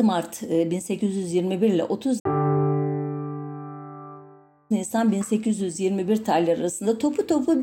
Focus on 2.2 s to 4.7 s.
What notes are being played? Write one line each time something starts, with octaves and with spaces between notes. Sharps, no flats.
D3 G4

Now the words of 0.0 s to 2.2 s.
Mart 1821 e, ile 30